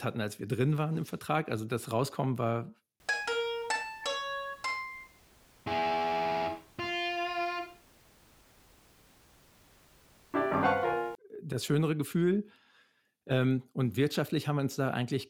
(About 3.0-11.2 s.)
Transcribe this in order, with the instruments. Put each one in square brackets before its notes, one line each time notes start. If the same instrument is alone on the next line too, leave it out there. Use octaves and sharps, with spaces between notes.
[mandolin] G#5
A#4
A5
C#5
C6
[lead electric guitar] E4 G#4
F4
[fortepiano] D4 E4 G4 D5
G#1 G2 C#4 D6
B4 C5 F5 F#5 A5 C#6
F4 A#4 G#5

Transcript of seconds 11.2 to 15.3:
das schönere Gefühl. Ähm, und wirtschaftlich haben wir uns da eigentlich